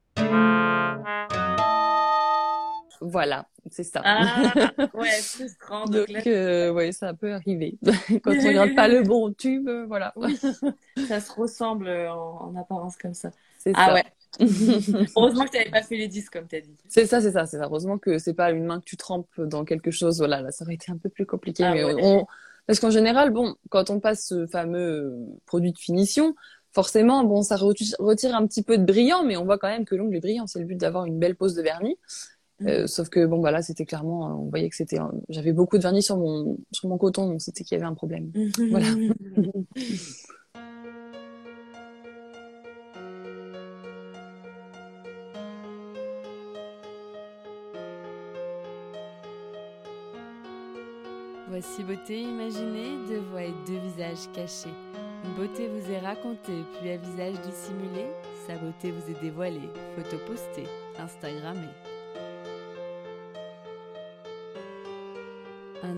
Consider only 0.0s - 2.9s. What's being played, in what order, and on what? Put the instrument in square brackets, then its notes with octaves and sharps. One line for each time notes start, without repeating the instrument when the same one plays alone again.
[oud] C#3 A3 D4
[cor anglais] F3
G#3
[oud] F2 F#3 [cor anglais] D#5
[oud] E4 [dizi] A5